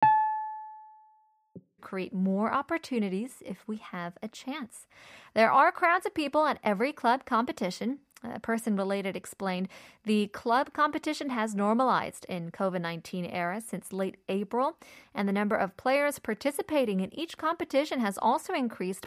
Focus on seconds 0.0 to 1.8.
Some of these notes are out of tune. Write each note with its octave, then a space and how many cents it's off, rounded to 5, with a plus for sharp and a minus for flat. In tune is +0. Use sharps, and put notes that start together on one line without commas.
A5 -30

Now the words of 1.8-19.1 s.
create more opportunities if we have a chance. There are crowds of people at every club competition. A person related explained the club competition has normalized in COVID-19 era since late April and the number of players participating in each competition has also increased